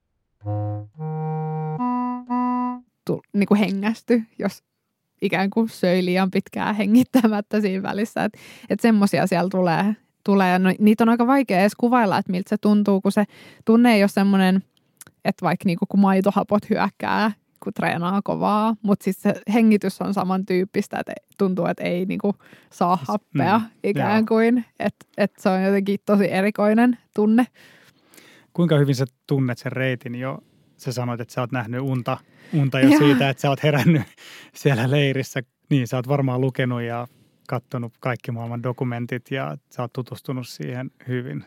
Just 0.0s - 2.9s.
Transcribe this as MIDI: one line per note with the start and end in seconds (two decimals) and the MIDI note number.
0.44 0.81 44
0.97 1.78 51
1.79 2.19 59
2.29 2.74 59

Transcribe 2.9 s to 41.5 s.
tu, niin kuin hengästy, jos ikään kuin söi liian pitkään hengittämättä siinä välissä. Että et semmoisia siellä tulee. tulee. No, niitä on aika vaikea edes kuvailla, että miltä se tuntuu, kun se tunne ei ole semmoinen, että vaikka niinku, kun maitohapot hyökkää, kun treenaa kovaa, mutta sitten se hengitys on samantyyppistä, että tuntuu, että ei niinku saa siis, happea mm, ikään kuin. Että et se on jotenkin tosi erikoinen tunne. Kuinka hyvin sä tunnet sen reitin jo sä sanoit, että sä oot nähnyt unta, unta jo siitä, että sä oot herännyt siellä leirissä. Niin, sä oot varmaan lukenut ja katsonut kaikki maailman dokumentit ja sä oot tutustunut siihen hyvin.